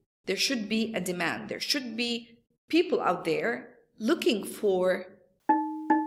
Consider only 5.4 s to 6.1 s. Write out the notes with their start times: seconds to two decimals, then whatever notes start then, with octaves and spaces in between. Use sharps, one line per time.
5.49 D#4
5.90 D#4